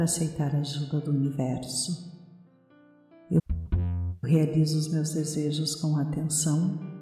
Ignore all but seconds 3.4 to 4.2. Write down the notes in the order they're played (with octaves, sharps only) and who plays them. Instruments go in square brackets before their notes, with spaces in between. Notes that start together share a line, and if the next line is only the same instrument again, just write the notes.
[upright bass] E2
F2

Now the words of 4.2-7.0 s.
realizo os meus desejos com atenção